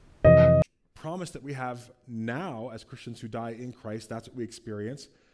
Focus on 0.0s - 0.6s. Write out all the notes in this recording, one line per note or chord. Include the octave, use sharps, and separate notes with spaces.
F2 C3 E3 D#5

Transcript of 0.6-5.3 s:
promise that we have now as Christians who die in Christ. That's what we experience.